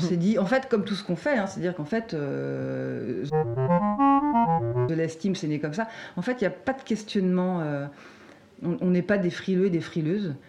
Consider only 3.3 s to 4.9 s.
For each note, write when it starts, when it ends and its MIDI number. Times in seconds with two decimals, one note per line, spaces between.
3.31 3.43 51
3.44 3.52 46
3.56 3.64 48
3.68 3.78 53
3.79 3.93 56
3.98 4.18 61
4.20 4.33 62
4.33 4.42 58
4.46 4.57 52
4.59 4.70 46
4.73 4.85 47